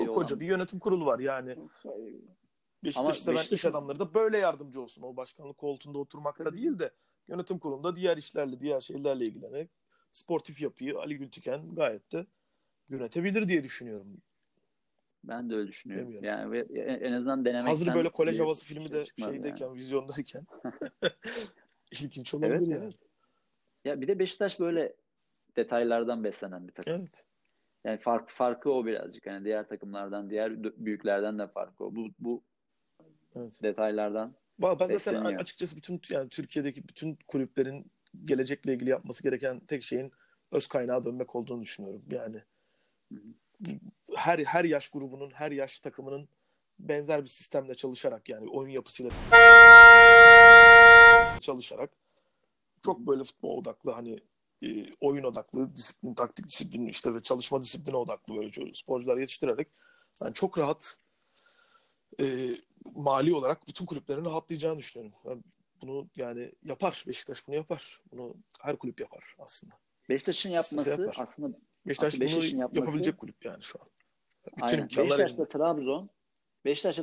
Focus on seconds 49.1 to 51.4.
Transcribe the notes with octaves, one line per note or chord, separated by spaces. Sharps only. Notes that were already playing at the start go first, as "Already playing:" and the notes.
A#4 F5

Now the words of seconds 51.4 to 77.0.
çalışarak çok böyle futbol odaklı hani e, oyun odaklı, disiplin, taktik disiplin işte ve çalışma disipline odaklı böyle sporcular yetiştirerek yani çok rahat e, mali olarak bütün kulüplerin rahatlayacağını düşünüyorum. Yani bunu yani yapar. Beşiktaş bunu yapar. Bunu her kulüp yapar aslında. Beşiktaş'ın yapması aslında Beşiktaş aslında bunu yapması, yapabilecek kulüp yani şu an. Bütün Aynen. Beşiktaş'ta Trabzon Beşiktaş'ta